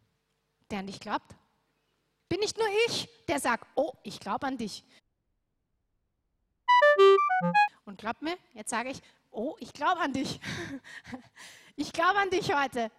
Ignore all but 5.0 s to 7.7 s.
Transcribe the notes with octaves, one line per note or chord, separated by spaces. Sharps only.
B5
D5
G4
D6
F#5
F3
G#5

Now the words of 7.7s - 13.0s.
Und glaub mir, jetzt sage ich, oh, ich glaube an dich. Ich glaube an dich heute.